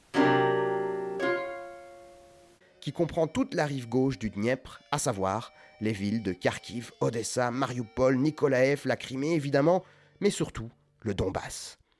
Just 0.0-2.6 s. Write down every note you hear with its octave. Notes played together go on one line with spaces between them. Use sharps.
C3 F#3 A#3 D4 G4 A#4
F4 C#5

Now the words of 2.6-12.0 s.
qui comprend toute la rive gauche du Dniepr, à savoir les villes de Kharkiv, Odessa, Mariupol, Nikolaev, la Crimée évidemment, mais surtout le Donbass.